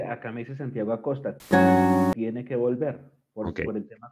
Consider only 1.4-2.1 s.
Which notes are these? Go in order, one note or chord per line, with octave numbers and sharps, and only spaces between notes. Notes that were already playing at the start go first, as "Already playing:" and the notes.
G2 F#3 C#4 F#4 C#5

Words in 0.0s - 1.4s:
acá me dice Santiago Acosta,